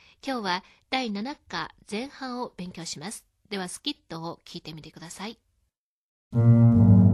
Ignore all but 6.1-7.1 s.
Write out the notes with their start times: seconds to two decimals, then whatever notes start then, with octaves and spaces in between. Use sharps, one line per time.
6.34 A#2
6.73 G#1 F#2